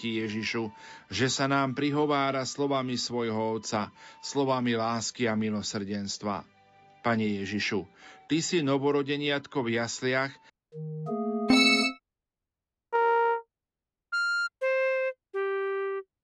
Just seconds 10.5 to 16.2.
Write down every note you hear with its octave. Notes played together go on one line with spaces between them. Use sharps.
D#3
A3 A#3 G#4
C4 E6 C#7
A#4
F6
C5
G4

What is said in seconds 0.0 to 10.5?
ti, Ježišu, že sa nám prihovára slovami svojho Otca, slovami lásky a milosrdenstva. Pane Ježišu, Ty si novorodeniatko v jasliach